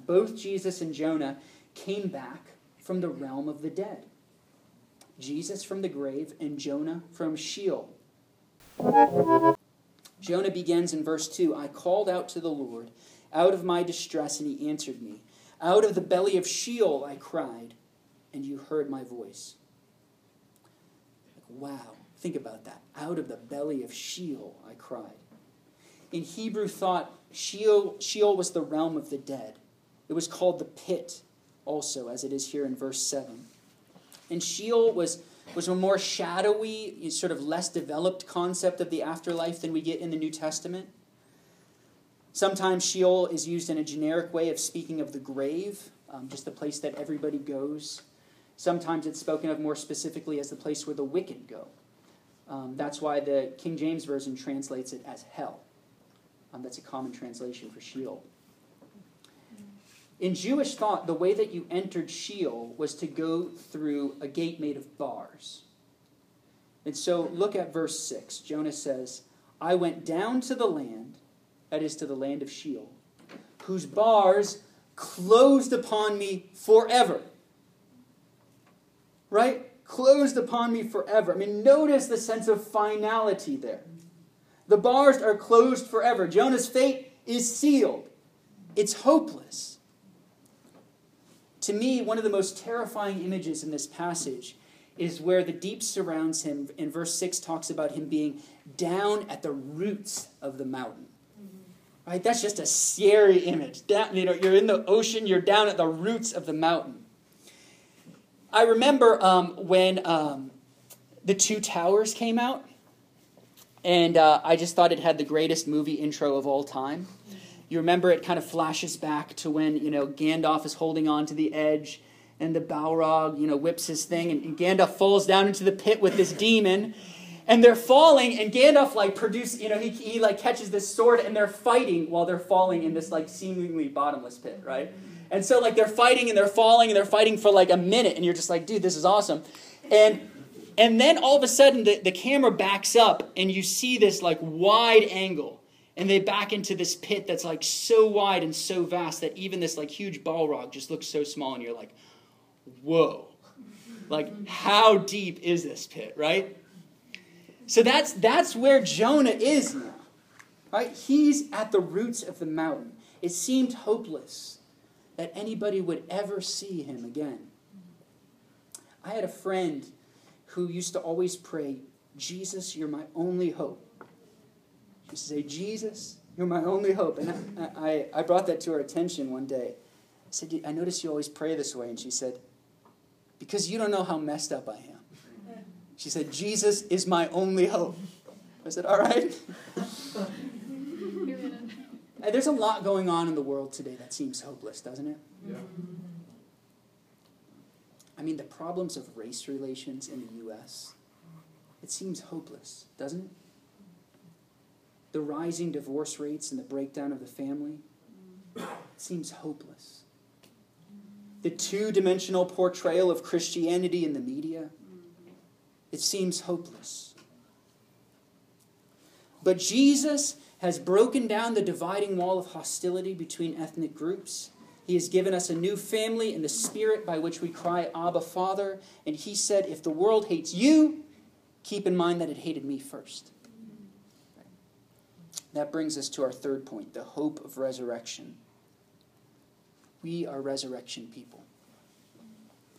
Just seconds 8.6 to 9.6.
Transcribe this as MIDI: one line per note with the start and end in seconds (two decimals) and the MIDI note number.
8.81 8.89 46
8.81 8.89 50
8.81 8.89 52
8.81 8.89 53
8.81 8.89 56
8.81 8.89 59
8.94 9.03 40
8.94 9.03 62
8.94 9.03 70
8.94 9.03 80
9.09 9.20 40
9.09 9.20 46
9.09 9.20 49
9.09 9.20 53
9.24 9.37 48
9.24 9.37 64
9.40 9.50 49
9.40 9.50 64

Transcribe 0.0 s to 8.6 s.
Both Jesus and Jonah came back from the realm of the dead. Jesus from the grave and Jonah from Sheol.